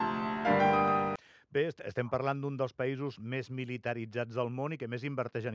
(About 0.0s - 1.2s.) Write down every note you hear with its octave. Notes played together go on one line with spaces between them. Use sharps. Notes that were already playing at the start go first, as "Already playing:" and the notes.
Already playing: D2 C3 F3 A5 A#5 C6
G2 D3 G3 A#3 F5
G5
D#6
D#6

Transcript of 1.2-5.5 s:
Bé, estem parlant d'un dels països més militaritzats del món i que més inverteix en